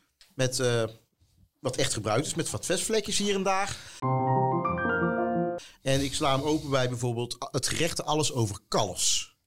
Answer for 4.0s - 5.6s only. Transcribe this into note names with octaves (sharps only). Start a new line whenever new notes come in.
C3 C6
C3
A#5
G3
F3 C6
F2 D6
G6
A#3 F6
F3 D6
F4
F3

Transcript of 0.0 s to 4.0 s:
met eh, wat echt gebruikt is, met wat vestvlekjes hier en daar.